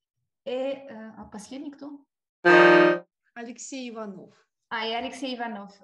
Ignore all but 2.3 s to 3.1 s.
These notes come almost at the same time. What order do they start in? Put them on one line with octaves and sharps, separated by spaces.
F3 D#3 D#4 G3